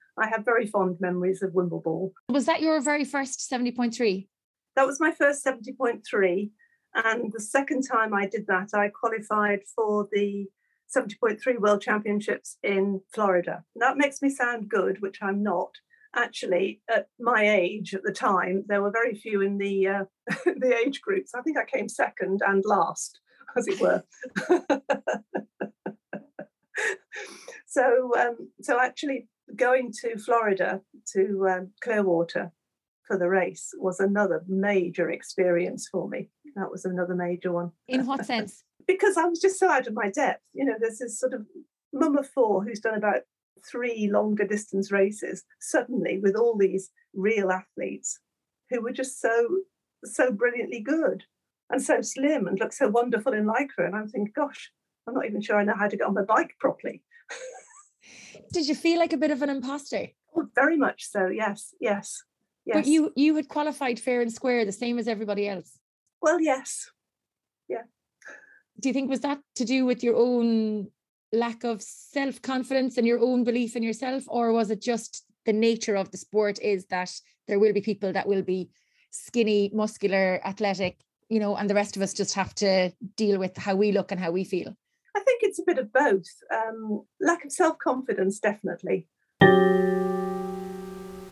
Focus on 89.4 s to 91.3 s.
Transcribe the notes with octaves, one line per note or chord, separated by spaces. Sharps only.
F#3 G4 A6 A#6 G7